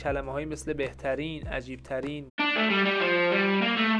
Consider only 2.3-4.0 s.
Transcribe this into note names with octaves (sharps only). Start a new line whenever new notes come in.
D4
A3
G3
G3
F3
G3
A#3
A3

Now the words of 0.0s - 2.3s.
کلمه های مثل بهترین عجیبترین